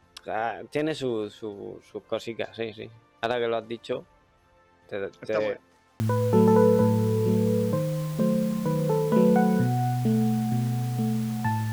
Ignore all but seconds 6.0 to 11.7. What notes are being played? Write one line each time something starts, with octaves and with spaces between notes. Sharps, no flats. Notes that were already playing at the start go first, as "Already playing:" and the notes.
Already playing: A2
B4
F#3 A3 A4
A4
B4
A2 B4
F#3 A3
D#3 C5
F#3 A3 C5
D#3 B4
A4
F#3 A3 B4
F#5
B2
A3
B2
A3
A2 A5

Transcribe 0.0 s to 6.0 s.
ah, tiene su- su- sus cositas, sí, sí. Ahora que lo has dicho, te, Está te- bueno.